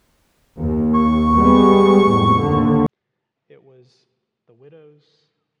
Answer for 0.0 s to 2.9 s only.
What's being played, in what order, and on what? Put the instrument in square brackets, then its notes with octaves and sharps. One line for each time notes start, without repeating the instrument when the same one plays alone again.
[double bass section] D#2
[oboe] C#6
[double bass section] G3 G#3 B3
F2 A2
D#2 D3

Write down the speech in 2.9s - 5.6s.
It was the widows,